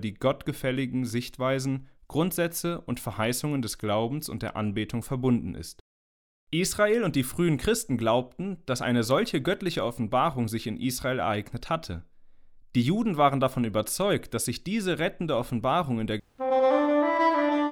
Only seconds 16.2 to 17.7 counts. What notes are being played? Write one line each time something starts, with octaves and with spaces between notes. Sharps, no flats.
C4
C4
C4
D4
D4
E4
E4
E4
D4
D4